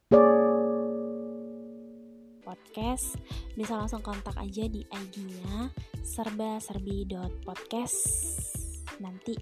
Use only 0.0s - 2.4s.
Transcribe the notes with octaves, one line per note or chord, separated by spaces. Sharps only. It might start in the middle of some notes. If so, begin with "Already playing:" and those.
A#3 G#4 C#5 D5